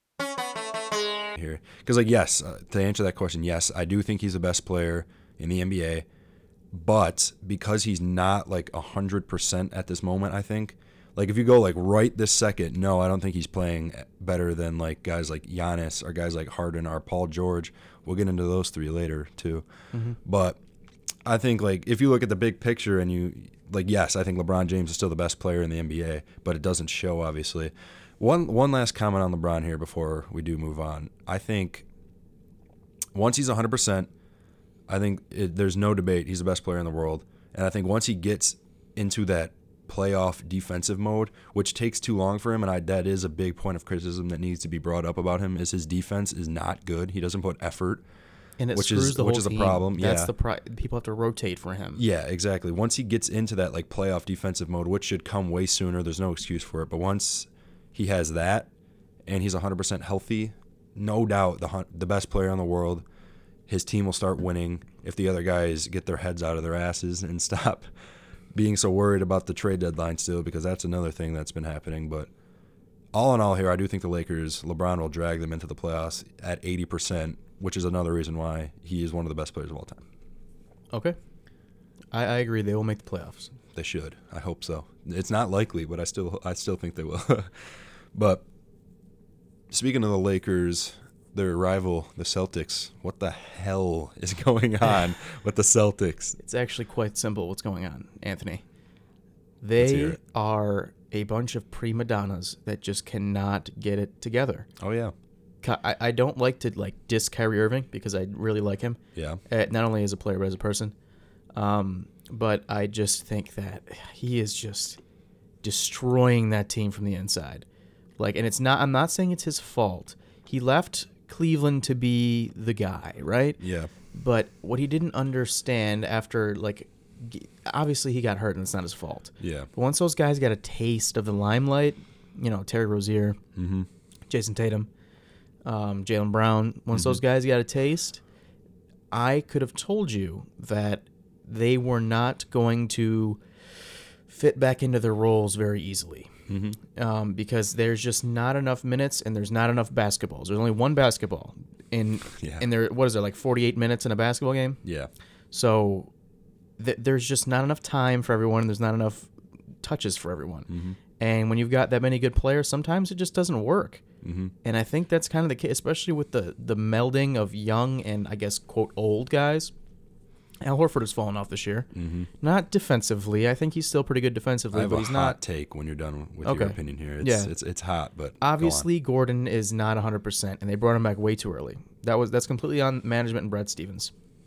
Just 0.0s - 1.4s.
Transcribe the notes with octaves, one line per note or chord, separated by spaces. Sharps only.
C#4
B3
A3
A3
G#3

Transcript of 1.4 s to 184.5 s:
here because, like, yes, uh, to answer that question, yes, I do think he's the best player in the NBA, but because he's not like hundred percent at this moment, I think, like, if you go like right this second, no, I don't think he's playing better than like guys like Giannis or guys like Harden or Paul George. We'll get into those three later too, but I think like if you look at the big picture and you like yes, I think LeBron James is still the best player in the NBA, but it doesn't show obviously. One one last comment on LeBron here before we do move on. I think once he's 100%, I think it, there's no debate he's the best player in the world. And I think once he gets into that playoff defensive mode, which takes too long for him and I that is a big point of criticism that needs to be brought up about him is his defense is not good. He doesn't put effort. And it Which screws is- the which whole is a team. problem, That's yeah. the pri- people have to rotate for him. Yeah, exactly. Once he gets into that like playoff defensive mode, which should come way sooner, there's no excuse for it. But once he has that and he's 100% healthy, no doubt the the best player in the world, his team will start winning if the other guys get their heads out of their asses and stop being so worried about the trade deadline still because that's another thing that's been happening, but all in all here, I do think the Lakers, LeBron will drag them into the playoffs at 80%, which is another reason why he is one of the best players of all time. Okay. I, I agree. They will make the playoffs. They should. I hope so. It's not likely, but I still I still think they will. but speaking of the Lakers, their rival, the Celtics, what the hell is going on with the Celtics? It's actually quite simple what's going on, Anthony. They are a bunch of prima donnas that just cannot get it together. Oh yeah. I, I don't like to like diss Kyrie Irving because I really like him. Yeah. Uh, not only as a player but as a person. Um, but I just think that he is just destroying that team from the inside. Like, and it's not. I'm not saying it's his fault. He left Cleveland to be the guy, right? Yeah. But what he didn't understand after, like, obviously he got hurt and it's not his fault. Yeah. But once those guys got a taste of the limelight, you know, Terry Rozier, Mm-hmm. Jayson Tatum, um, Jaylen Brown, once those guys got a taste, I could have told you that they were not going to fit back into their roles very easily. Um, because there's just not enough minutes and there's not enough basketballs. There's only one basketball in Yeah. in there. What is there like 48 minutes in a basketball game? Yeah. So th- there's just not enough time for everyone. and There's not enough touches for everyone. And when you've got that many good players, sometimes it just doesn't work. Mm-hmm. And I think that's kind of the case, especially with the the melding of young and I guess quote old guys. Al Horford has fallen off this year. Mm-hmm. Not defensively. I think he's still pretty good defensively, I have but a he's hot not. take when you're done with Okay. your opinion here. It's, Yeah. it's it's hot, but go. Obviously, Gordon is not 100%, and they brought him back way too early. That was that's completely on management and Brad Stevens.